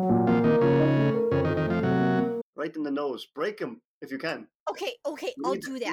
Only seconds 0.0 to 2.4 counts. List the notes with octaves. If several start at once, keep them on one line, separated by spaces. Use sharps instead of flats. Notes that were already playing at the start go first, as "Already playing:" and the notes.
Already playing: F#3
A#2
F3 A#3
D#3 A#3
C#3 F3
D#4
A3
A#4
F2 C#3
D#3
F2
D#3
F3 A3
C3 F#3
A#3
A#3